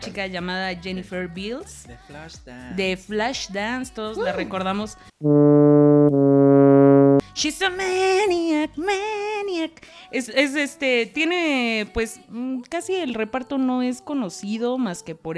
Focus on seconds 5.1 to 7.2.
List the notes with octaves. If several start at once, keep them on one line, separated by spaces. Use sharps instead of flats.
D3
C#3